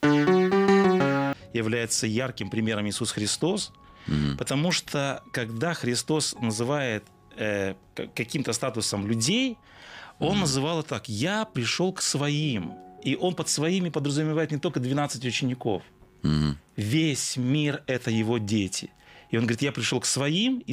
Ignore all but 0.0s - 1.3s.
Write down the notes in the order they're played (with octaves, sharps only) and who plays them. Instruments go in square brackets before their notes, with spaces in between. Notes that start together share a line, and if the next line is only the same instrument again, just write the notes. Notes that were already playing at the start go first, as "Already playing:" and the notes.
[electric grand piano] D3 D4
F#3 F#4
G3 G4
G3 G4
F#3 F#4
C#3 C#4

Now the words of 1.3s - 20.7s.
является ярким примером Иисус Христос, Мгм. потому что когда Христос называет э, каким-то статусом людей, Он называл это так: "Я пришел к своим", и Он под своими подразумевает не только 12 учеников, Мгм. весь мир это Его дети. И он говорит, я пришел к своим, и